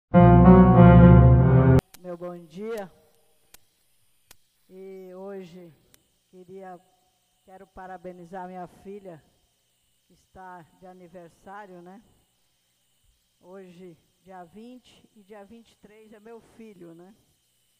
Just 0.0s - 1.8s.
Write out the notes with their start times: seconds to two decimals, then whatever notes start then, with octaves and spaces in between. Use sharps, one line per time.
0.13 C2 B2 F3
0.45 F#3
0.76 C#2 B2 F3
1.39 E2 C3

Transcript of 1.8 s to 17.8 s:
meu bom dia. E hoje queria, quero parabenizar minha filha, que está de aniversário, né? Hoje, dia 20 e dia 23 é meu filho, né?